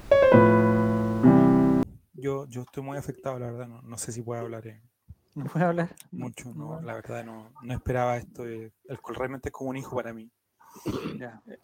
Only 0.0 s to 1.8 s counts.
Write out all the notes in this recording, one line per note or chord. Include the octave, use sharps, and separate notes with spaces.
C#5
C5
A2 F3 B4
C3 E3 G3